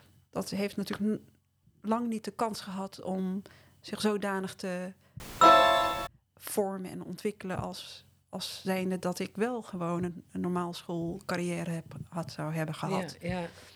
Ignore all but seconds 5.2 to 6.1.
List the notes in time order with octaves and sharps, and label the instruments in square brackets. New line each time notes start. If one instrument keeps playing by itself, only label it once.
[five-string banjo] C4 E4 C5 [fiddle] C#5 A5 [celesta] F5 B5 [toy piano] E6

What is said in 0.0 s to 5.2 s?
dat heeft natuurlijk lang niet de kans gehad om zich zodanig te